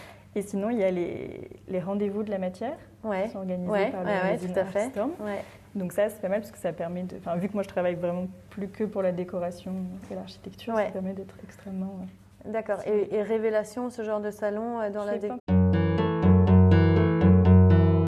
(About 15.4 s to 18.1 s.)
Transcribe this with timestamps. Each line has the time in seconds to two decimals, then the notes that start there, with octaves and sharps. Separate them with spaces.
15.48 F#2
15.73 E3
15.98 A3
16.22 F#2
16.47 F#2
16.71 E3
16.96 A3
17.21 F#2
17.45 F#2
17.70 E3